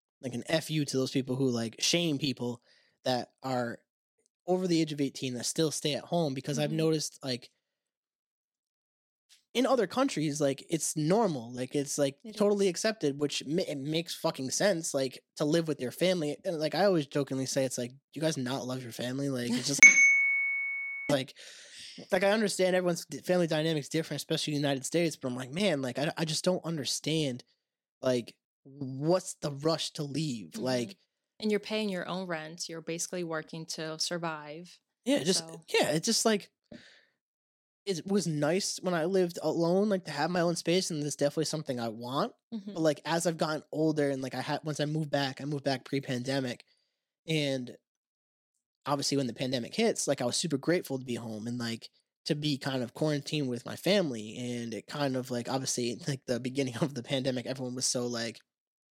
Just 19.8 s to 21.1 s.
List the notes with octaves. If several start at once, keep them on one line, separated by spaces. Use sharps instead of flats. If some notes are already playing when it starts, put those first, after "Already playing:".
C#7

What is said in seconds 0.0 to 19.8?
like an fu to those people who like shame people that are over the age of eighteen that still stay at home because I've Mhm. noticed like in other countries like it's normal like it's like It totally is. accepted which ma- it makes fucking sense like to live with your family and like i always jokingly say it's like you guys not love your family like it's just